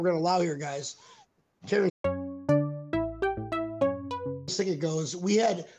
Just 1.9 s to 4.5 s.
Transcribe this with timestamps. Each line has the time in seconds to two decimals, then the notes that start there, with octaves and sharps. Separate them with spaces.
2.04 F#2 C#4 C#5
2.49 D3 D4 D5
2.93 A1 E4 E5
3.22 G4 G5
3.37 A2
3.52 E4 E5
3.81 F#2 C#4 C#5
4.11 B4
4.26 C#3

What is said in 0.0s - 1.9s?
going to allow here, guys. Karen